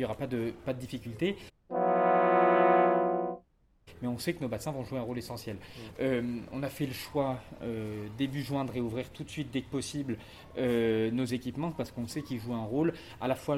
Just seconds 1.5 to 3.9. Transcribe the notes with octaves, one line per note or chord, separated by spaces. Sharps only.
F3 F#3 B3 E4 F4